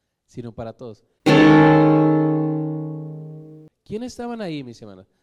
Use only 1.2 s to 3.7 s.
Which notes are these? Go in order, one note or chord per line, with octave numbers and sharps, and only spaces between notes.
D#3 G#3 C#4 A4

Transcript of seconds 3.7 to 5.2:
¿Quiénes estaban ahí, mis hermanos?